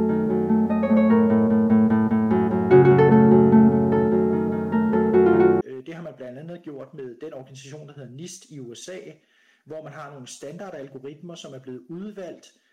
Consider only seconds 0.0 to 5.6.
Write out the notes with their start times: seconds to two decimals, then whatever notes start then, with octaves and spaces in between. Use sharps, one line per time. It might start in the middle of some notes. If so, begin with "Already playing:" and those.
Already playing: F#2 A3 A4
0.09 D#3
0.30 F#2
0.49 A3
0.69 A3 D#5
0.83 C#5
0.90 A3
0.97 C#5
1.09 A2 A#4
1.30 A2
1.50 A2
1.70 A2
1.90 A2
2.11 A2
2.30 F#2
2.51 F#2
2.71 C#3 F#4
2.85 F#4
2.91 F#2
2.98 A4
3.11 A3 A4
3.31 F#2
3.52 A3
3.72 A3
3.91 D#3 A4
4.12 F#2
4.32 D#3
4.52 D#3
4.72 A3 A#4
4.92 F#2 A4
5.13 F#2 F#4
5.26 F4
5.33 D#3
5.40 F#4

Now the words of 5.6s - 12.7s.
Øh, det har man blandt andet gjort med den organisation, der hedder NIST i USA, hvor man har nogle standardalgoritmer, som er blevet udvalgt,